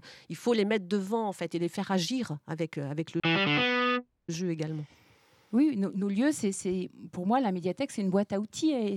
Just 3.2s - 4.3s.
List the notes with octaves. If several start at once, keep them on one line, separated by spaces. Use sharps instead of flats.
E3
G3
D3
B3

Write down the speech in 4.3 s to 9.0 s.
jeu également. Oui, nos, nos lieux, c'est, pour moi, la médiathèque, c'est une boîte à outils et